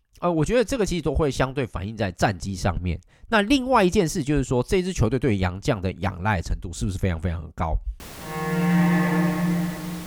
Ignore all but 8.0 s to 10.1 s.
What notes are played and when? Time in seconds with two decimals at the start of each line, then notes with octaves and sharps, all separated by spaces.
8.19 D#3 F3